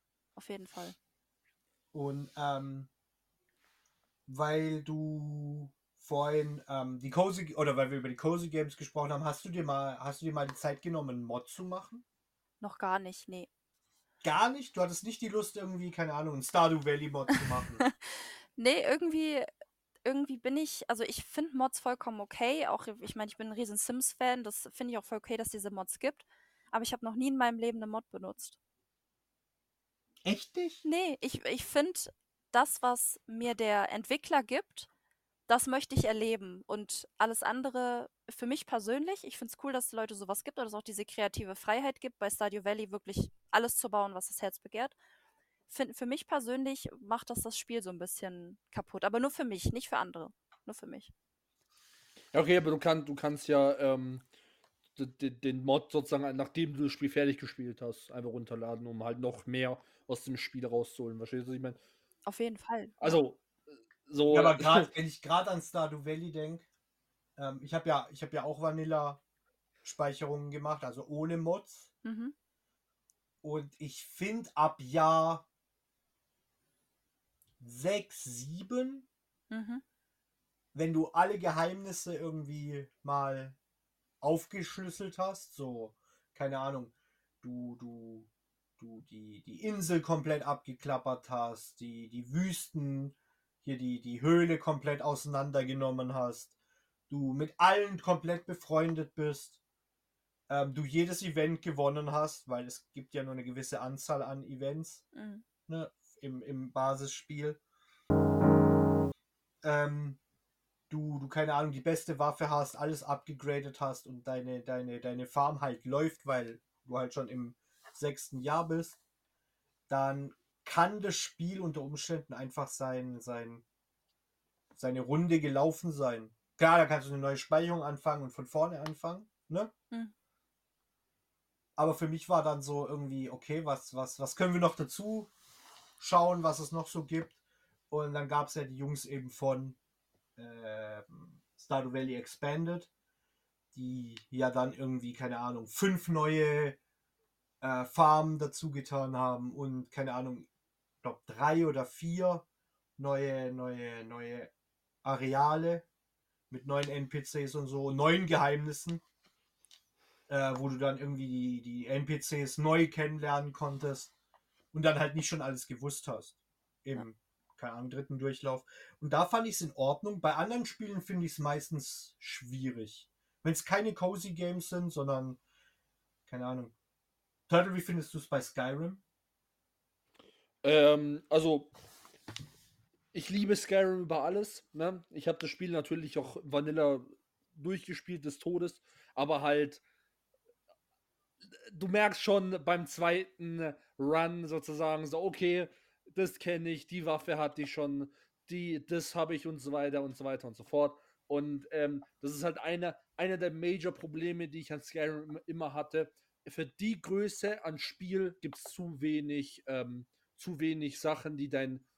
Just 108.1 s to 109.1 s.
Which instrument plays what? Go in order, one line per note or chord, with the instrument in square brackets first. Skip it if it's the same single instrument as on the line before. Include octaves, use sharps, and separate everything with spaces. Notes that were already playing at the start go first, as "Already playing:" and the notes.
Already playing: [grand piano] F#2 D#3 G#3
F#2 D#3 G#3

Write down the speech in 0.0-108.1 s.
auf jeden Fall. Und ähm, weil du vorhin ähm, die Cozy oder weil wir über die Cozy Games gesprochen haben, hast du dir mal, hast du dir mal die Zeit genommen, einen Mod zu machen? Noch gar nicht, nee. Gar nicht? Du hattest nicht die Lust, irgendwie, keine Ahnung, einen Stardew Valley Mod zu machen. Nee, irgendwie, irgendwie bin ich, also ich finde Mods vollkommen okay. Auch, ich meine, ich bin ein riesen Sims-Fan. Das finde ich auch voll okay, dass diese Mods gibt. Aber ich habe noch nie in meinem Leben eine Mod benutzt. Echt nicht? Nee, ich, ich finde, das, was mir der Entwickler gibt, das möchte ich erleben. Und alles andere, für mich persönlich, ich finde es cool, dass es Leute sowas gibt oder dass es auch diese kreative Freiheit gibt, bei Stardew Valley wirklich alles zu bauen, was das Herz begehrt. Find, für mich persönlich macht das das Spiel so ein bisschen kaputt. Aber nur für mich, nicht für andere. Nur für mich. Ja, okay, aber du, kann, du kannst ja ähm, den Mod sozusagen, nachdem du das Spiel fertig gespielt hast, einfach runterladen, um halt noch mehr aus dem Spiel rauszuholen. Verstehst du, was ich meine? Auf jeden Fall. Also, so. Ja, aber gerade, wenn ich gerade an Stardew Valley denke, ähm, ich habe ja, ich habe ja auch Vanilla-Speicherungen gemacht, also ohne Mods. Mhm. Und ich finde ab Jahr 6, 7, Mhm. wenn du alle Geheimnisse irgendwie mal aufgeschlüsselt hast, so, keine Ahnung, du, du, du die, die Insel komplett abgeklappert hast, die, die Wüsten, hier die, die Höhle komplett auseinandergenommen hast, du mit allen komplett befreundet bist, ähm, du jedes Event gewonnen hast, weil es gibt ja nur eine gewisse Anzahl an Events Mhm. ne, im, im Basisspiel.